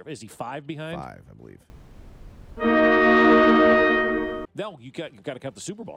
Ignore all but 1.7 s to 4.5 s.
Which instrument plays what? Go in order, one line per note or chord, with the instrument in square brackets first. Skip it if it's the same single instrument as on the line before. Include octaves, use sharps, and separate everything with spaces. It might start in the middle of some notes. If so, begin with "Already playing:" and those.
[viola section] A#3 D#4 F#4 [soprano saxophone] D#5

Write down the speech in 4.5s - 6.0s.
No, you got you got to count the Super Bowl.